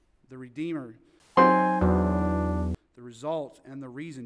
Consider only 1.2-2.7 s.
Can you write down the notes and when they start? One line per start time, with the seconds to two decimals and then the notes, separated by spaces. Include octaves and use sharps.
1.37 F#3 C4 D#4 G#5 C6
1.81 E2 F#3 D4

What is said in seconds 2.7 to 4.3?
the result and the reason.